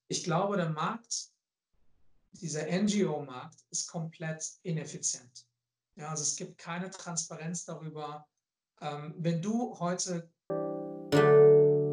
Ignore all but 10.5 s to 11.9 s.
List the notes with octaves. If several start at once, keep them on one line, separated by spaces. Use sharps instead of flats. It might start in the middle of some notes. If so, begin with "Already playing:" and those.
Already playing: E3 G3 D4 G4 C5
D3 F#3 A3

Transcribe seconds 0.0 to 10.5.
Ich glaube, der Markt, dieser NGO-Markt, ist komplett ineffizient. Ja, also es gibt keine Transparenz darüber. Ähm, wenn du heute